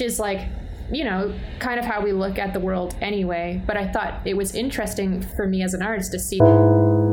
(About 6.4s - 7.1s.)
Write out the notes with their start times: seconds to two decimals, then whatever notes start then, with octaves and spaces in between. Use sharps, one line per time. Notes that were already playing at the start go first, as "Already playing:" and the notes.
Already playing: G#2 G#3 E4 B4